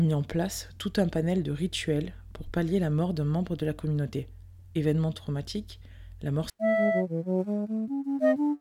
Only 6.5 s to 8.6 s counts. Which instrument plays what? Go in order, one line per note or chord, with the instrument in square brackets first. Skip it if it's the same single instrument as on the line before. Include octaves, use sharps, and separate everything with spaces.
[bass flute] A3 [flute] E5
[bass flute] G#3
F#3
E3
F#3
G#3
A3
C#4
C#4
[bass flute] C4 [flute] D#5
[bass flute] D4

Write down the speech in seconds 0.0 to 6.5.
mis en place tout un panel de rituels pour pallier la mort d'un membre de la communauté. Événement traumatique, la mort